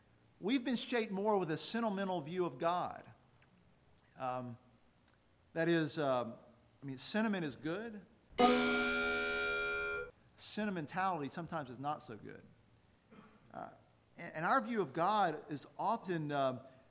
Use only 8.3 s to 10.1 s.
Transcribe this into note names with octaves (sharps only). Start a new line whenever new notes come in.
B3 G#4 B4